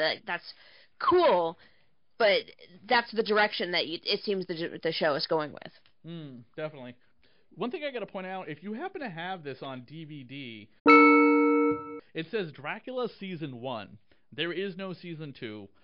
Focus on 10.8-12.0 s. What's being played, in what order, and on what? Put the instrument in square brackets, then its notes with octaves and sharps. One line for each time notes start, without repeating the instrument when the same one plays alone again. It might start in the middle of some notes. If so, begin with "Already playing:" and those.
[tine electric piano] D4 A#4 E6 C#7